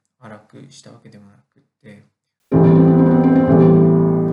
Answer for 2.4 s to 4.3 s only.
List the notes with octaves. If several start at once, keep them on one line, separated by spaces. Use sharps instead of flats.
A1 A2 E3 G3 C4
B3
C4
B3
C4
B3
C4
C4
C4
A1 A2 E3 G3 B3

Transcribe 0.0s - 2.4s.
荒くしたわけでもなくって、